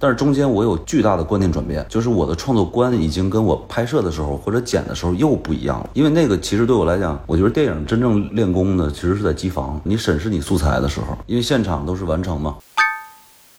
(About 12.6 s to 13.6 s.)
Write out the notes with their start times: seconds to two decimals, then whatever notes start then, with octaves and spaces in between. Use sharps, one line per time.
12.77 A5 D#6 G6 A6 C#7